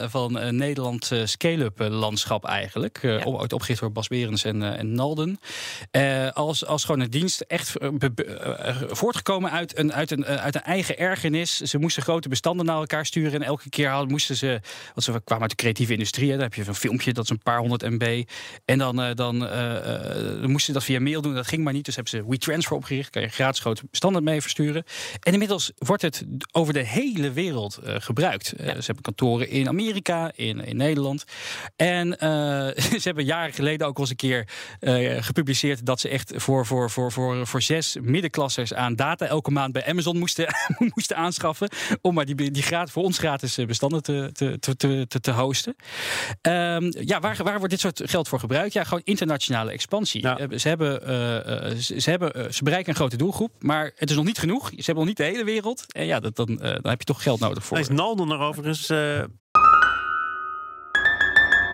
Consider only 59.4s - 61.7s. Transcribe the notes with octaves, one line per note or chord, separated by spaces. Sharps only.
D#6
E6
F6
F#6
G#6
A6
G#6
A6
G#6